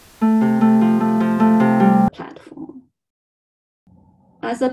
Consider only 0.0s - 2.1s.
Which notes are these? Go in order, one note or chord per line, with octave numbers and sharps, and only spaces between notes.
A3
C3
A3
F3
A3
F3
A3
C3
G3